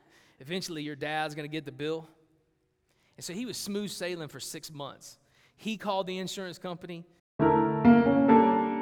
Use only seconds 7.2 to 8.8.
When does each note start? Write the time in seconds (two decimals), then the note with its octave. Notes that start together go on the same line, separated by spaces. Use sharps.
7.39 D3 A3 E4 A#4
7.85 A#3
8.06 C#4
8.28 G3 A#3 D4 A4